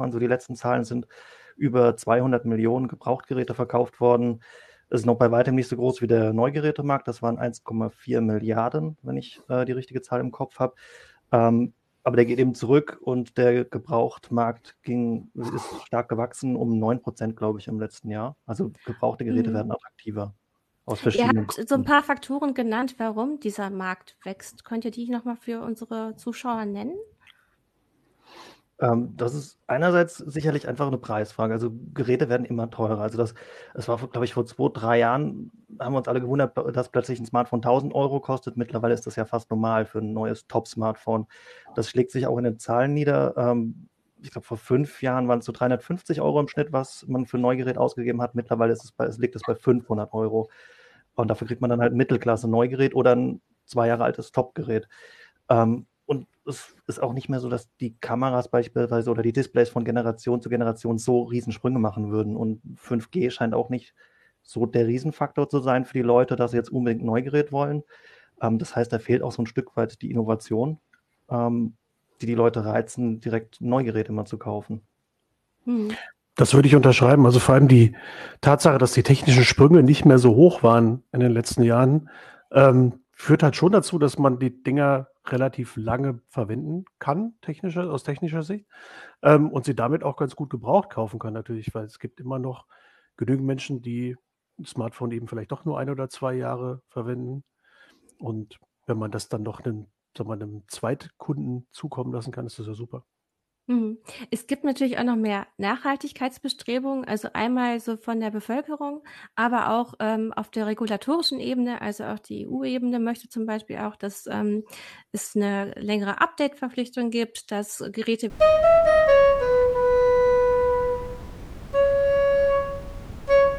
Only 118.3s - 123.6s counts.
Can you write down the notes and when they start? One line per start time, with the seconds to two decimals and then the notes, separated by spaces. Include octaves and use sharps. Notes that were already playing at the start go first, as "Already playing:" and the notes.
118.41 D#5
118.63 E5
118.86 D#5
119.08 C#5
119.41 B4
119.75 B4
121.74 C#5
123.29 C#5